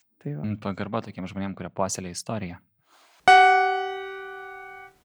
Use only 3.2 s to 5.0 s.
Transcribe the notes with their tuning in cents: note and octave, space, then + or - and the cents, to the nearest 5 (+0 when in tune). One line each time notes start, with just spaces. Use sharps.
G4 -20 F#5 +0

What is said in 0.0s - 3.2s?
Tai va. Mm, Pagarba tokiem žmonėm, kurie puoselė istoriją.